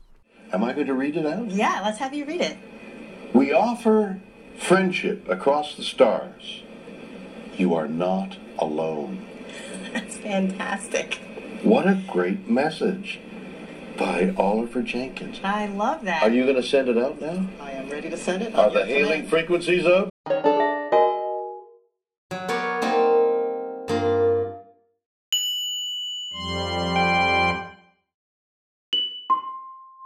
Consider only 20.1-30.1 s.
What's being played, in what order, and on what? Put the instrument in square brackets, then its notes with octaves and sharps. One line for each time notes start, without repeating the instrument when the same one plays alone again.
[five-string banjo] D#3 C#5
D4 A4
[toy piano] G#4 E5
[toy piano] F#4 A#4 G#5 [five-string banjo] D#5
[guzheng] F#3
B3 A#4 C#5 D5
G3 A#3 C4 D#4
G2 A#3 F4
[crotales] F#7
[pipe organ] F2 G3 C6
[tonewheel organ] G5
[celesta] F#7
C6